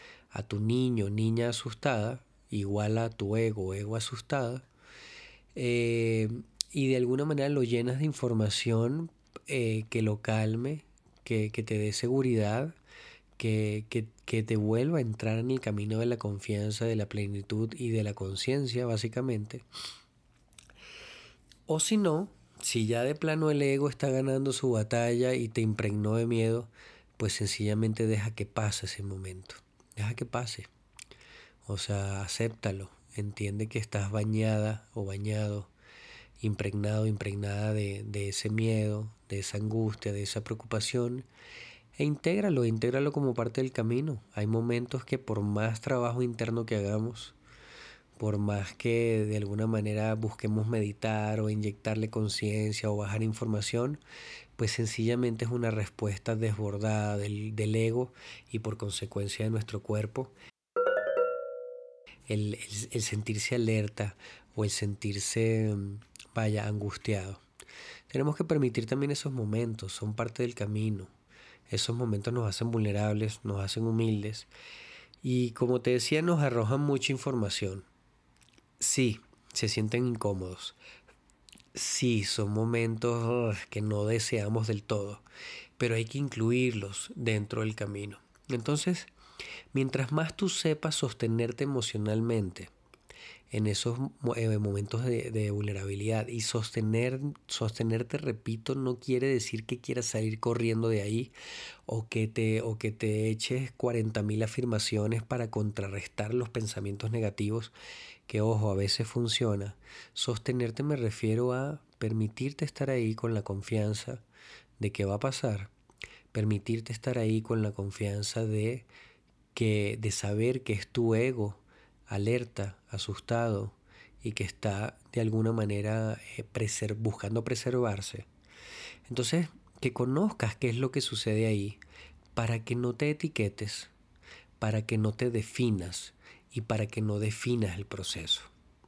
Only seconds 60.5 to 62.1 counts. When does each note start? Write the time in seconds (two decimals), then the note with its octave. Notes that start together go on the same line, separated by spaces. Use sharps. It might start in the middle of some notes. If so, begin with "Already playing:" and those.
60.76 B4
60.87 C5
60.97 D#5
61.07 C#5
61.17 B4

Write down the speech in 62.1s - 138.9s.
el, sentirse alerta o el sentirse, mm, vaya, angustiado. Tenemos que permitir también esos momentos, son parte del camino. Esos momentos nos hacen vulnerables, nos hacen humildes y como te decía, nos arrojan mucha información. Sí, se sienten incómodos. Sí, son momentos que no deseamos del todo, pero hay que incluirlos dentro del camino. Entonces, mientras más tú sepas sostenerte emocionalmente, en esos eh, momentos de, vulnerabilidad y sostener, sostenerte, repito, no quiere decir que quieras salir corriendo de ahí o que te, o que te eches 40.000 afirmaciones para contrarrestar los pensamientos negativos, que ojo, a veces funciona. Sostenerte me refiero a permitirte estar ahí con la confianza de que va a pasar, permitirte estar ahí con la confianza de que de saber que es tu ego alerta, asustado y que está de alguna manera eh, buscando preservarse. Entonces, que conozcas qué es lo que sucede ahí para que no te etiquetes, para que no te definas y para que no definas el proceso.